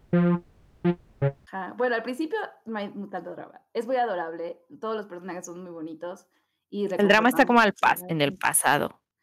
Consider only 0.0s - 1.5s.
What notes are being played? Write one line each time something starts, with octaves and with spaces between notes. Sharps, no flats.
F3
F3
C#3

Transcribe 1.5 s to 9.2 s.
Ajá. Bueno, al principio no hay tanto drama. Es muy adorable. Todos los personajes son muy bonitos. Y El drama está como al pas en el pasado.